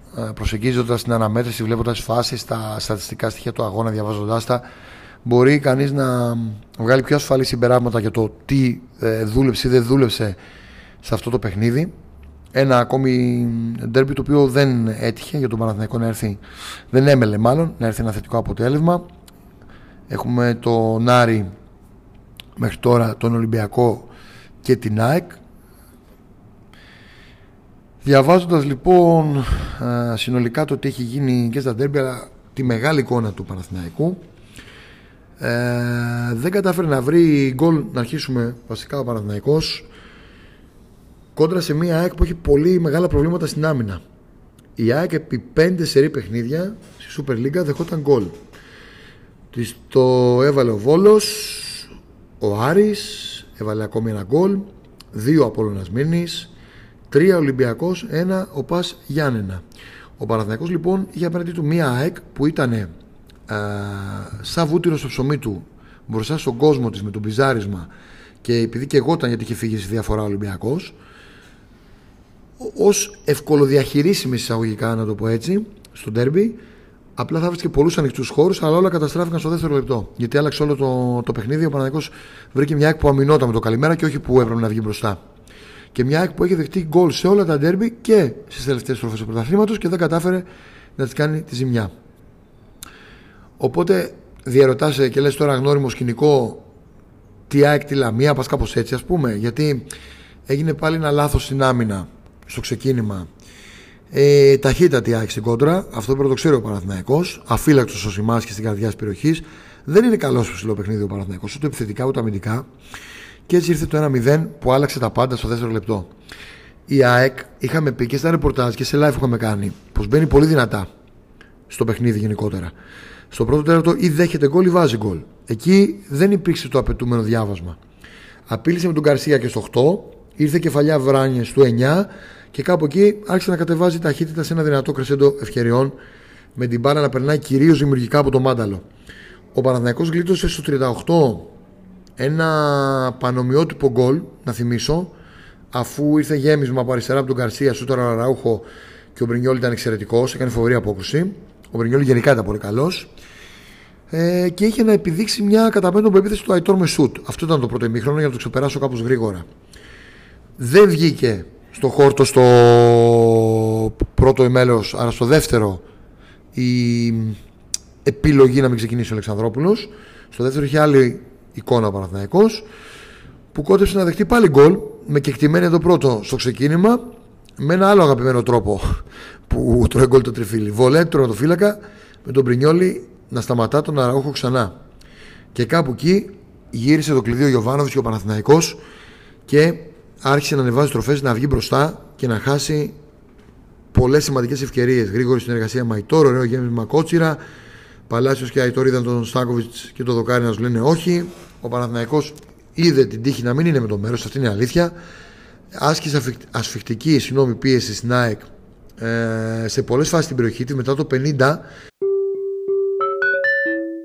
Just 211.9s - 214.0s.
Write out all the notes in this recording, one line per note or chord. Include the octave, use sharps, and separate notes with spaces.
G4
G4
G4
C#5 E6
F#6
C#5
A6
E4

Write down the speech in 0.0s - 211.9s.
ε, προσεγγίζοντας την αναμέτρηση, βλέποντας φάσεις, τα στατιστικά στοιχεία του αγώνα, διαβάζοντάς τα, μπορεί κανείς να βγάλει πιο ασφαλή συμπεράσματα για το τι ε, δούλεψε ή δεν δούλεψε σε αυτό το παιχνίδι. Ένα ακόμη ντέρμπι το οποίο δεν έτυχε για τον Παναθηναϊκό να έρθει, δεν έμελε μάλλον, να έρθει ένα θετικό αποτέλεσμα. Έχουμε τον Άρη μέχρι τώρα, τον Ολυμπιακό και την ΑΕΚ. Διαβάζοντας λοιπόν συνολικά το τι έχει γίνει και στα ντέρμπι αλλά τη μεγάλη εικόνα του Παναθηναϊκού ε, δεν κατάφερε να βρει γκολ να αρχίσουμε βασικά ο Παναθηναϊκός κόντρα σε μια ΑΕΚ που έχει πολύ μεγάλα προβλήματα στην άμυνα. Η ΑΕΚ επί 5 σερή παιχνίδια στη Super League δεχόταν γκολ. Της το έβαλε ο Βόλος ο Άρης έβαλε ακόμη ένα γκολ δύο Απόλλωνας Μήνης τρία Ολυμπιακός ένα ο Πας Γιάννενα. Ο Παναθηναϊκός λοιπόν είχε απέναντί του μία ΑΕΚ που ήταν σαν βούτυρος στο ψωμί του μπροστά στον κόσμο της με το μπιζάρισμα και επειδή και εγώ ήταν γιατί είχε φύγει στη διαφορά Ολυμπιακός ως ευκολοδιαχειρίσιμη εισαγωγικά να το πω έτσι στο ντέρμπι απλά θα βρίσκε πολλούς ανοιχτούς χώρους αλλά όλα καταστράφηκαν στο δεύτερο λεπτό γιατί άλλαξε όλο το, το παιχνίδι ο Παναθηναϊκός βρήκε μια ΑΕΚ που αμυνόταν με το καλημέρα και όχι που έπρεπε να βγει μπροστά. Και μια ΑΕΚ που έχει δεχτεί γκολ σε όλα τα ντέρμπι και στις τελευταίες στροφές του πρωταθλήματος και δεν κατάφερε να της κάνει τη ζημιά Οπότε διαρωτάσαι και λες τώρα γνώριμο σκηνικό τι ΑΕΚ τη Λαμία, πας κάπως έτσι ας πούμε γιατί έγινε πάλι ένα λάθος στην άμυνα στο ξεκίνημα. Ε, ταχύτατη ΑΕΚ στην κόντρα αυτό πρέπει να το ξέρει ο Παναθηναϊκός αφύλακτος ο Σιμάς και στην καρδιά της περιοχής. Δεν είναι καλός στο ψηλό παιχνίδι ο Παναθηναϊκός ούτε επιθετικά ούτε αμυντικά. Και έτσι ήρθε το 1-0 που άλλαξε τα πάντα στο δεύτερο λεπτό. Η ΑΕΚ είχαμε πει και στα ρεπορτάζ και σε live που είχαμε κάνει πως μπαίνει πολύ δυνατά στο παιχνίδι γενικότερα στο πρώτο τέταρτο ή δέχεται γκολ ή βάζει γκολ. Εκεί δεν υπήρξε το απαιτούμενο διάβασμα. Απείλησε με τον Καρσία και στο 8, ήρθε κεφαλιά Βράνιες στο 9 και κάπου εκεί άρχισε να κατεβάζει ταχύτητα σε ένα δυνατό κρεσέντο ευκαιριών με την μπάλα να περνάει κυρίως δημιουργικά από το μάνταλο. Ο Παναθηναϊκός γλίτωσε στο 38 ένα πανομοιότυπο γκολ, να θυμίσω, αφού ήρθε γέμισμα από αριστερά από τον Καρσία, σου τώρα Ραούχο και ο Μπρινιόλ ήταν εξαιρετικός, έκανε φοβερή απόκρουση. Ο Μπρινιόλ γενικά ήταν πολύ καλός ε, και είχε να επιδείξει μια καταπέντον επίθεση του Αϊτόρ με σουτ. Αυτό ήταν το πρώτο ημίχρονο για να το ξεπεράσω κάπως γρήγορα. Δεν βγήκε στο χόρτο στο πρώτο ημέλος, αλλά στο δεύτερο η επιλογή να μην ξεκινήσει ο Αλεξανδρόπουλος. Στο δεύτερο είχε άλλη εικόνα ο Παναθηναϊκός που κότεψε να δεχτεί πάλι γκολ με κεκτημένη εδώ πρώτο στο ξεκίνημα με ένα άλλο αγαπημένο τρόπο που τρώει γκολ το τριφύλι. Βολέ, το φύλακα με τον Πρινιόλι να σταματά τον Αραούχο ξανά. Και κάπου εκεί γύρισε το κλειδί ο Γιωβάνοβιτς και ο Παναθηναϊκός και άρχισε να ανεβάζει τροφές, να βγει μπροστά και να χάσει πολλές σημαντικές ευκαιρίες. Γρήγορη συνεργασία Μαϊτόρ, ωραίο γέμισμα Κότσιρα. Παλάσιος και Αϊτόρ είδαν τον Στάκοβιτς και τον Δοκάρι να σου λένε όχι. Ο Παναθηναϊκός είδε την τύχη να μην είναι με το μέρος, αυτή είναι η αλήθεια. Άσκησε ασφιχτική συγγνώμη, πίεση στην ΑΕΚ ε, σε πολλές φάσεις στην περιοχή της μετά το 50